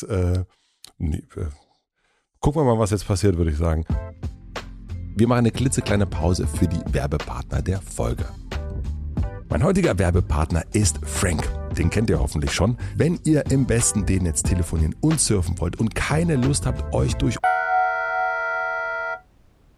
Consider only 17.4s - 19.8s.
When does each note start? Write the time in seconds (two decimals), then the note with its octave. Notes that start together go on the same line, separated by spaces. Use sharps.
17.44 A#4 E5 F#5